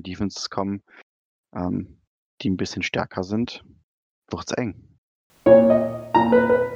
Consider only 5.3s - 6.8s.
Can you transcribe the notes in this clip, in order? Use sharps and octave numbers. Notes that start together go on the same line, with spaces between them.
A#2 C#5
D#5
A#2 A#5
B4
B4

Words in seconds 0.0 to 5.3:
Defenses kommen, ähm, die ein bisschen stärker sind, wird es eng.